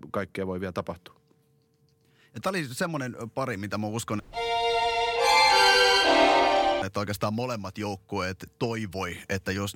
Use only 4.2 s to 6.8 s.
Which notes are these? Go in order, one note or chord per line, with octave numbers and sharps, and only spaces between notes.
A#4 F5
C5 G#5 A5 D6 C7 D7
G4 B4 F6 G6 C#7
C#4 D#4 F4 G4 D5 E5
D5 G5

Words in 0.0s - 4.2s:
kaikkea voi vielä tapahtua. Ja tämä oli semmoinen pari, mitä mä uskon,